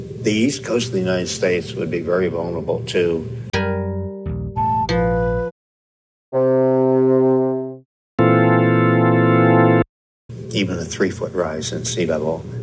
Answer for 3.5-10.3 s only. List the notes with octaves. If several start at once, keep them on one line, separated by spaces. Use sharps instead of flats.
F#2 G3 A#4 G#5
A#1 D#2
E1 A2 A3 A5
A#1 G#2 F3 B4
C3
A#2 E3 C4 F4 A4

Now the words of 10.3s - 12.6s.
even a three foot rise in sea level.